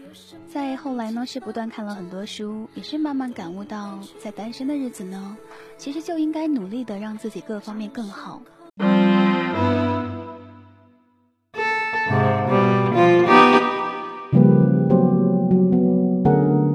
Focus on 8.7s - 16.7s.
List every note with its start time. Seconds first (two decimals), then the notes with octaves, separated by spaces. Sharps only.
8.80 F3 G3 C4
9.54 G2 B3 E4
11.57 A4
12.07 G#2 C3
12.48 B2 G3
12.94 F3 F4
13.26 B3 D#4 G4
14.33 C#3 F3 G3 A#3 G4 B4
14.61 E3
14.90 F#3 A3 B3 G4 C5
15.51 F#3
15.73 B3
16.25 D3 A3 C#4 G#4 A#4 F#5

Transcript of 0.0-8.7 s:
再后来呢，是不断看了很多书，也是慢慢感悟到，在单身的日子呢，其实就应该努力的让自己各方面更好。